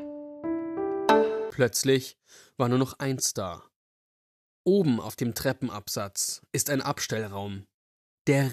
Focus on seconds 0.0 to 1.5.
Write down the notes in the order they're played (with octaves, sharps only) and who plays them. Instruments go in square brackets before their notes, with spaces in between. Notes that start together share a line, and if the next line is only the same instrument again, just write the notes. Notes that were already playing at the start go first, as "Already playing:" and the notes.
Already playing: [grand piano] D4
E4
G4
[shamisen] A3 D4 [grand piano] A4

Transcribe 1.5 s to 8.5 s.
plötzlich war nur noch eins da. Oben auf dem Treppenabsatz ist ein Abstellraum, der